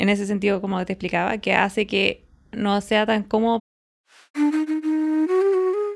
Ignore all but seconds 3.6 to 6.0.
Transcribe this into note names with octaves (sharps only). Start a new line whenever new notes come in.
D4
D#4
D#4
D#4
F#4
G4
F#4
G#4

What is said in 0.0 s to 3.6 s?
en ese sentido, como te explicaba, que hace que no sea tan cómodo